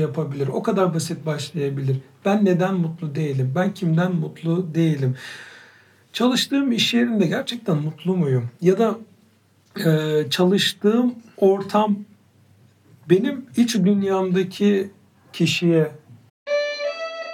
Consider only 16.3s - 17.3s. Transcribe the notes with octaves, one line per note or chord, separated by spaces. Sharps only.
D5
E5